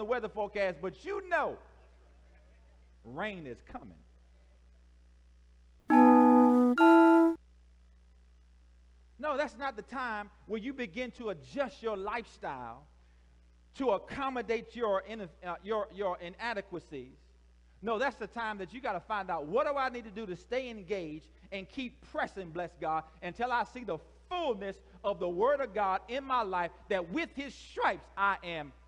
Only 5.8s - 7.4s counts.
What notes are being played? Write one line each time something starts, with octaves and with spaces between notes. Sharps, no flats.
B3 D#4 G#5 A5
E4 A5 F6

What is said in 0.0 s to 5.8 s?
the weather forecast, but you know rain is coming.